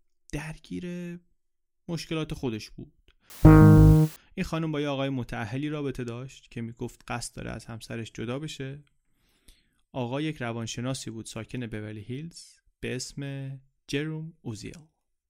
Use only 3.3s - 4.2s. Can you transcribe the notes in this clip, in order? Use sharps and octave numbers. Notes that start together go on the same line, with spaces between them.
G#1 D#3
G#2
G#1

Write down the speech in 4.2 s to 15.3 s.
این خانم با یه آقای متعهلی رابطه داشت که می‌گفت قصد داره از همسرش جدا بشه. آقا یک روانشناسی بود ساکن بولی هیلز به اسم جروم اوزیل.